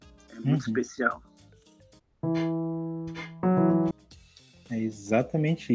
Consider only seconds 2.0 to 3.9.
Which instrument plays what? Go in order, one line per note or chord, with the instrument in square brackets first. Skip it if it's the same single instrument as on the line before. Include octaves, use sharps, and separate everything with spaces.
[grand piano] E3
F#3
E3
F#3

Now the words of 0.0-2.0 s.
É muito uhum. especial.